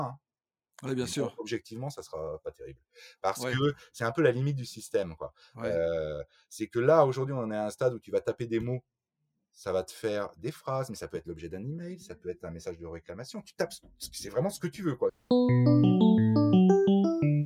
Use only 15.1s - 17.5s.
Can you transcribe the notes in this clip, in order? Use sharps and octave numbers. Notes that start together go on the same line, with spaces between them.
B3
B2
D4
F#3
A3
A2
D4
F#3
G4
G3
E4
D3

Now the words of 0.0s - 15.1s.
Hein. Oui, bien sûr. objectivement, ça sera pas terrible. Parce que c'est un peu la limite du système. quoi. Euh, c'est que là, aujourd'hui, on est à un stade où tu vas taper des mots ça va te faire des phrases, mais ça peut être l'objet d'un email, ça peut être un message de réclamation. Tu tapes, c'est vraiment ce que tu veux, quoi.